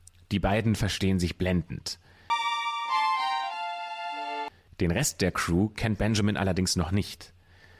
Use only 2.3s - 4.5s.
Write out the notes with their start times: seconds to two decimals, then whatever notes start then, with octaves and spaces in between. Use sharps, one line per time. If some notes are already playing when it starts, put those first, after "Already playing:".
Already playing: A#5 D6
2.90 A5 C6
3.20 G5 A#5
3.52 F5 A5
4.14 D4 A4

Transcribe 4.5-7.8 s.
Den Rest der Crew kennt Benjamin allerdings noch nicht.